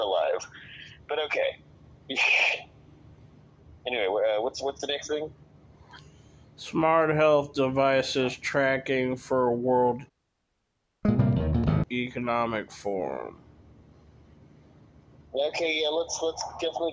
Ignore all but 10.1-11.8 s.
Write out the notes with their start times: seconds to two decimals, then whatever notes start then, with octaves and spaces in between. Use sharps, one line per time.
11.05 A#2 G#3
11.19 A2 C3 G3 A#3
11.36 D#2 D#3
11.52 D2 A#2
11.66 G#1 D#2 A2 C3